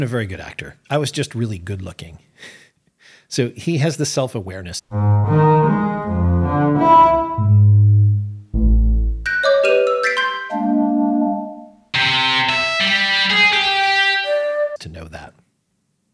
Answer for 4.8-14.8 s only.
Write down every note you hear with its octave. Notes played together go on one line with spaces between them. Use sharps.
G#2
D#3
G#3
F2
D3
E4
G#2
A1
F#6 G6 A#6 D7
C#5 D#5 D6 G6
G4 B4 F6 D#7 F7
E6
G6 A6 B6 C7 D7
C6 G6
G#3 A#3 D4
C3
E5
G3
G#4
G4
D5